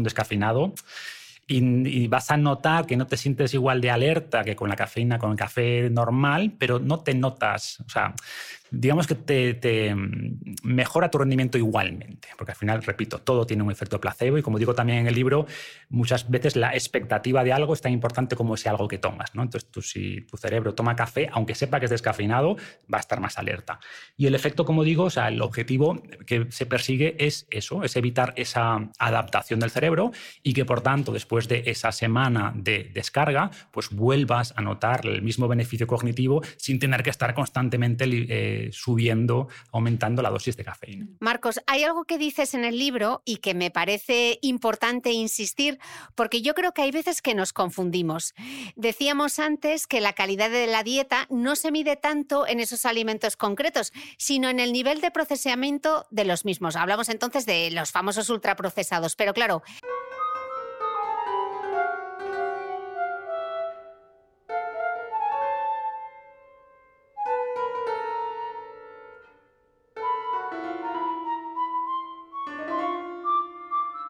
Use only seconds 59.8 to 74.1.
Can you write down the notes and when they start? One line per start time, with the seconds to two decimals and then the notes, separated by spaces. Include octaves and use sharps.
59.83 B4
59.89 C5 C#6
60.11 C5
60.18 D#6
60.35 C5
60.50 E6
60.57 A#4
60.80 A4 D#6
60.95 G#5
61.03 G#4 A5
61.16 A#5
61.26 G4 B5
61.52 G#4
61.63 G4
61.72 F#4 F5
62.19 G4
62.26 F#4
62.33 G4 F5
62.54 G5
62.65 F#5
62.95 F5
63.26 E5
64.49 A4 F5
64.73 A#4 E5
64.80 F5
64.95 A#4
65.11 A5
65.19 G#5
65.29 C#5 A5
65.41 C5
67.17 G#5
67.25 B4 A5
67.56 A#4 B5
67.75 A#4
67.87 A4 A#5
69.96 A4
70.02 A#4 B5
70.33 F#4
70.52 E4
70.64 F4
70.83 F4 A#5
70.94 E4 B5
71.25 A#5
71.56 B5
71.86 C6
72.32 C#6
72.47 D4
72.58 D#4
72.68 E4 C6
72.79 F4 C#6
73.24 D6
73.70 D6
73.94 E6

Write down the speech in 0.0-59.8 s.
un descafeinado y, vas a notar que no te sientes igual de alerta que con la cafeína, con el café normal, pero no te notas, o sea, digamos que te, mejora tu rendimiento igualmente, porque al final, repito, todo tiene un efecto placebo y como digo también en el libro, muchas veces la expectativa de algo es tan importante como ese algo que tomas, ¿no? Entonces, tú, si tu cerebro toma café, aunque sepa que es descafeinado, va a estar más alerta. Y el efecto, como digo, o sea, el objetivo que se persigue es eso, es evitar esa adaptación del cerebro y que, por tanto, después de esa semana de descarga, pues vuelvas a notar el mismo beneficio cognitivo sin tener que estar constantemente eh, subiendo, aumentando la dosis de cafeína. Marcos, hay algo que dices en el libro y que me parece importante insistir, porque yo creo que hay veces que nos confundimos. Decíamos antes que la calidad de la dieta no se mide tanto en esos alimentos concretos, sino en el nivel de procesamiento de los mismos. Hablamos entonces de los famosos ultraprocesados, pero claro,